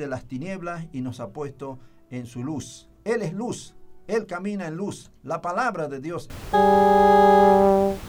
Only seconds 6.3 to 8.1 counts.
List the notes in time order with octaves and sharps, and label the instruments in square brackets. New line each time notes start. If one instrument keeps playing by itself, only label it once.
[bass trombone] G3 [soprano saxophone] G#4